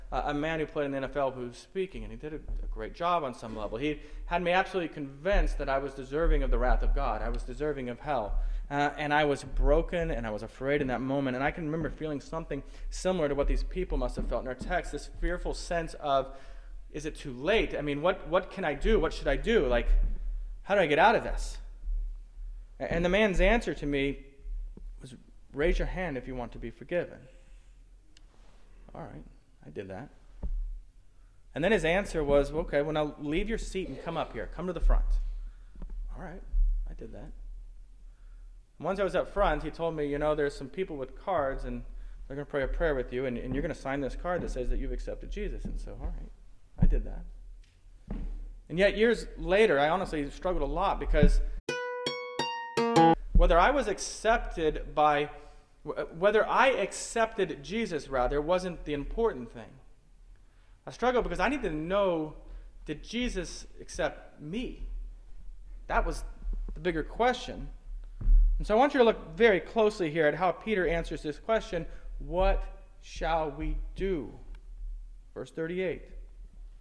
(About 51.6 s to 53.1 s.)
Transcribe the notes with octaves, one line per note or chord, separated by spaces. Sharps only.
B4
C#6
A#5
A#3
E3